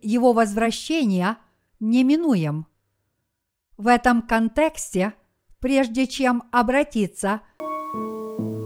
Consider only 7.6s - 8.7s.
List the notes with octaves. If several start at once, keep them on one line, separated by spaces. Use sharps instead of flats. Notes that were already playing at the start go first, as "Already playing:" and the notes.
Already playing: D#4 C#6
A3
A2